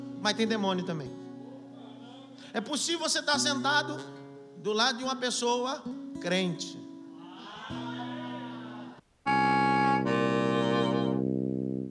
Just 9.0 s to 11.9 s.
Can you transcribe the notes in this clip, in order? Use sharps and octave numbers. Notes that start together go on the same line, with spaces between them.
C2 C#4
A#2